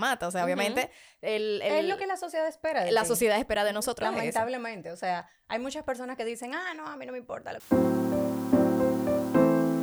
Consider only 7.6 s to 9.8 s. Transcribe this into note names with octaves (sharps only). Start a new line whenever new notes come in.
A2 F#3 C4 C5
D5
A2 F#3 C4 D5
C5
D5
E3 A3 C4 C5